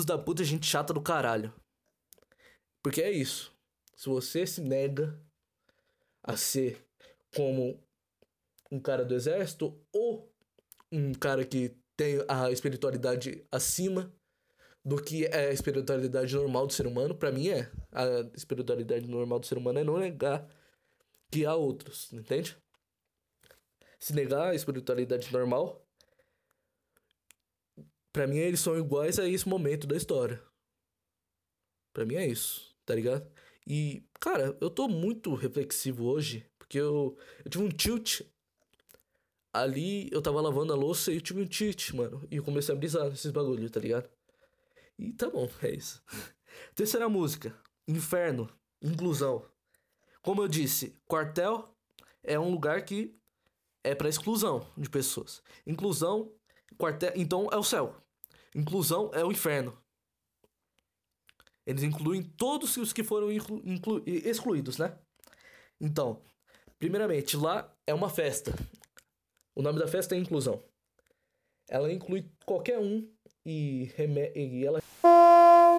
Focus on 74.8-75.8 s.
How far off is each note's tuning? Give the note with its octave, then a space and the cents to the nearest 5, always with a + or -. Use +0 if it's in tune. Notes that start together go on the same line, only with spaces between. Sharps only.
F4 -30